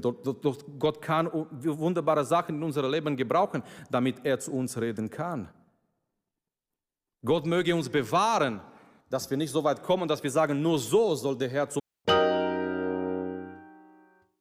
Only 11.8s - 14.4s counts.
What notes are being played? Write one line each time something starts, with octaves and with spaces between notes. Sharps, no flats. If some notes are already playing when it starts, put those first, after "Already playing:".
F#2 F#3 D#4 G4 A#4 D#6 F#7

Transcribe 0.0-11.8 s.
Gott kann wunderbare Sachen in unserem Leben gebrauchen, damit er zu uns reden kann. Gott möge uns bewahren, dass wir nicht so weit kommen, dass wir sagen, nur so soll der Herr zu